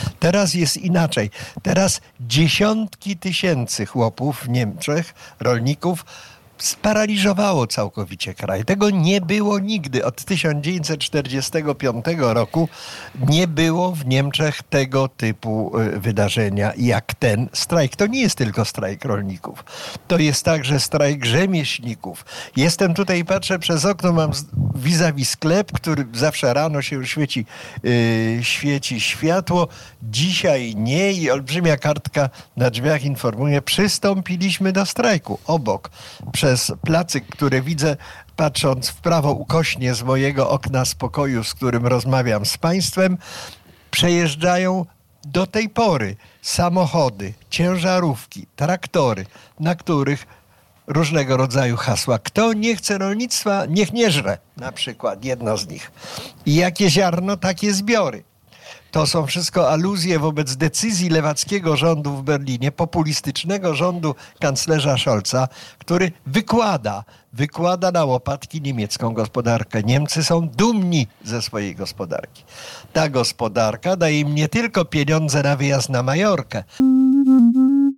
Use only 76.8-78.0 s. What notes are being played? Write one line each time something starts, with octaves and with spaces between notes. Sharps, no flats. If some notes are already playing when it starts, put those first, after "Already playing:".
Already playing: C4
C#4
C4
A#3
C4
C#4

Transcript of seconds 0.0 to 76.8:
Teraz jest inaczej. Teraz dziesiątki tysięcy chłopów w Niemczech, rolników, rolników, sparaliżowało całkowicie kraj. Tego nie było nigdy. Od 1945 roku nie było w Niemczech tego typu y, wydarzenia jak ten strajk. To nie jest tylko strajk rolników. To jest także strajk rzemieślników. Jestem tutaj, patrzę przez okno, mam vis-a-vis sklep, który zawsze rano się świeci, yy, świeci światło. Dzisiaj nie i olbrzymia kartka na drzwiach informuje, przystąpiliśmy do strajku. Obok przez placyk, który widzę patrząc w prawo ukośnie z mojego okna z pokoju, z którym rozmawiam z Państwem, przejeżdżają do tej pory samochody, ciężarówki, traktory, na których różnego rodzaju hasła. Kto nie chce rolnictwa, niech nie żre, na przykład jedno z nich. I jakie ziarno, takie zbiory. To są wszystko aluzje wobec decyzji lewackiego rządu w Berlinie, populistycznego rządu kanclerza Scholza, który wykłada, wykłada na łopatki niemiecką gospodarkę. Niemcy są dumni ze swojej gospodarki. Ta gospodarka daje im nie tylko pieniądze na wyjazd na Majorkę,